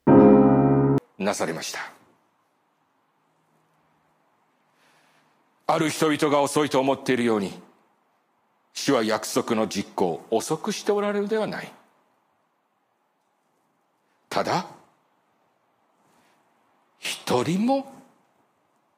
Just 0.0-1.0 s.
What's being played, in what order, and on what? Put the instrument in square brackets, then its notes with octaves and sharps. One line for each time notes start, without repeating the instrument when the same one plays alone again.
[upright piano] C#2 C#3 G#3 C4 D#4